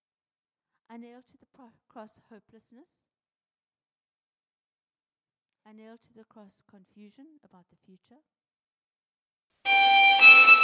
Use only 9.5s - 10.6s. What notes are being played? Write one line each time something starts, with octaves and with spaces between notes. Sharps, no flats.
G5
E6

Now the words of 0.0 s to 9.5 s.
I nail to the pro- cross hopelessness. I nail to the cross confusion about the future